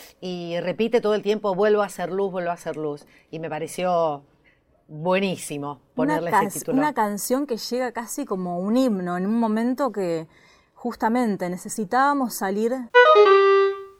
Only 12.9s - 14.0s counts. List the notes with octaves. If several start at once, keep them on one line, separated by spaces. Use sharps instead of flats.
B4
D#5
G#4
G4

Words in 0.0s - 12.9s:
y repite todo el tiempo Vuelvo a ser luz, vuelvo a ser luz. Y me pareció buenísimo ponerle una, ese título. una canción que llega casi como un himno, en un momento que justamente necesitábamos salir